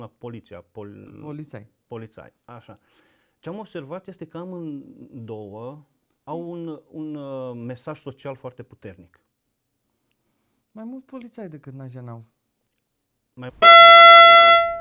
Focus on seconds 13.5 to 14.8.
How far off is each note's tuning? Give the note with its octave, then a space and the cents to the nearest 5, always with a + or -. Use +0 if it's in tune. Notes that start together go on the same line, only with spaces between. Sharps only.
E5 +45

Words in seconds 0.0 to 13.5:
una cu poliția, pol, Polițai. polițai, așa. Ce am observat este că amândouă au un, un uh, mesaj social foarte puternic. Mai mult polițai decât Najanau. Mai